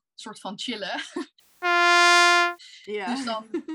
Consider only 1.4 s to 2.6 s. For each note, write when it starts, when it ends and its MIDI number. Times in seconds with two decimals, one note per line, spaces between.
1.65 2.51 65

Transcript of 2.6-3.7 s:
ja. Dus dan